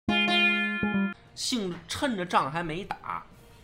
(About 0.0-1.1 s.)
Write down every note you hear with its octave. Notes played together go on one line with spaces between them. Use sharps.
G#3 F4
F4
G#3
G3